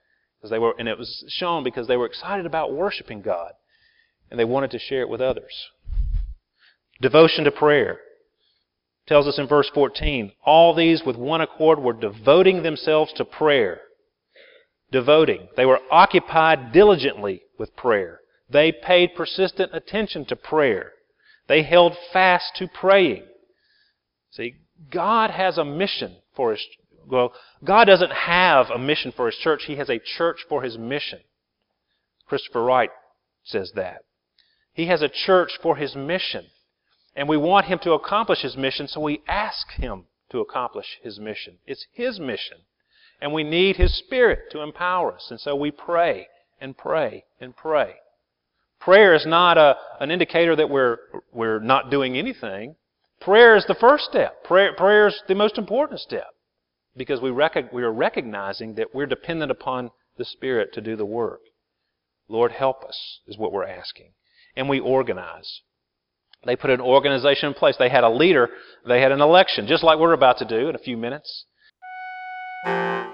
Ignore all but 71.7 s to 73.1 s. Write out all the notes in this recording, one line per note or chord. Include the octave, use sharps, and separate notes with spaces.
F#5
A#2 F3 G4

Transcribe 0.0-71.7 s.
Because they were, and it was shown because they were excited about worshiping God. And they wanted to share it with others. Devotion to prayer tells us in verse 14 all these with one accord were devoting themselves to prayer. Devoting. They were occupied diligently with prayer. They paid persistent attention to prayer. They held fast to praying. See, God has a mission for His well, God doesn't have a mission for His church. He has a church for His mission. Christopher Wright says that. He has a church for His mission. And we want Him to accomplish His mission, so we ask Him to accomplish His mission. It's His mission. And we need His Spirit to empower us. And so we pray and pray and pray. Prayer is not a, an indicator that we're, we're not doing anything. Prayer is the first step. Prayer, prayer is the most important step because we, we are recognizing that we're dependent upon the Spirit to do the work. Lord, help us, is what we're asking. And we organize. They put an organization in place. They had a leader. They had an election, just like we're about to do in a few minutes.